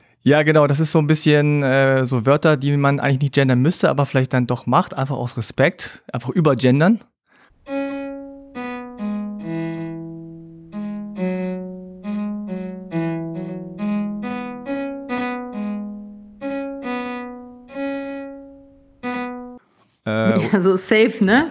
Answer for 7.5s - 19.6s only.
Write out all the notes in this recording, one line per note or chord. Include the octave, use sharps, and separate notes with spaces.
C#4
B3
G#3
E3
G#3
F#3
G#3
F#3
E3
F#3
G#3
B3
C#4
B3
G#3
C#4
B3
C#4
B3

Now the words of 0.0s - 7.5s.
Ja, genau, das ist so ein bisschen äh, so Wörter, die man eigentlich nicht gendern müsste, aber vielleicht dann doch macht, einfach aus Respekt, einfach übergendern.